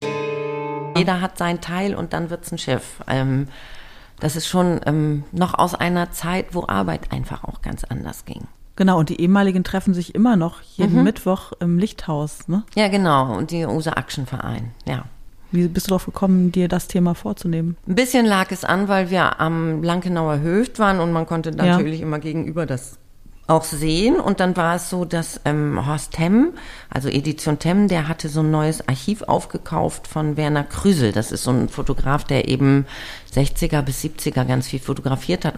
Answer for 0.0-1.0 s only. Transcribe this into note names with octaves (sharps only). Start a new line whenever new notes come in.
D3 D#4 G#4 A4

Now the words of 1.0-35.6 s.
jeder hat sein Teil und dann wird's ein Schiff. Ähm, das ist schon ähm, noch aus einer Zeit, wo Arbeit einfach auch ganz anders ging. Genau, und die ehemaligen treffen sich immer noch jeden Mittwoch im Lichthaus. Ne? Ja, genau. Und die USA Action Verein, ja. Wie bist du darauf gekommen, dir das Thema vorzunehmen? Ein bisschen lag es an, weil wir am Lankenauer Höft waren und man konnte Ja. natürlich immer gegenüber das auch sehen. Und dann war es so, dass ähm, Horst Temm, also Edition Temm, der hatte so ein neues Archiv aufgekauft von Werner Krüsel. Das ist so ein Fotograf, der eben 60er bis 70er ganz viel fotografiert hat.